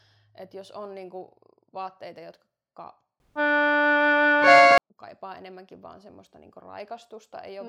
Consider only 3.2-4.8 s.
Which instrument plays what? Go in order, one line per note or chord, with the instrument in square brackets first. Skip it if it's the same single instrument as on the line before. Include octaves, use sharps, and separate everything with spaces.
[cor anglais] D4
[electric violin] C#5 F5